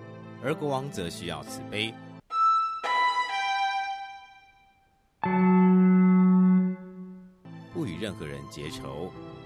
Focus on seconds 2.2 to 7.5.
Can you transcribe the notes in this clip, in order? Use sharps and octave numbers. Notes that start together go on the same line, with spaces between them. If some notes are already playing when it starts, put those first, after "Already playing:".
E6
B5
G5
F#3 A5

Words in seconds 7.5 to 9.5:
不与任何人结仇，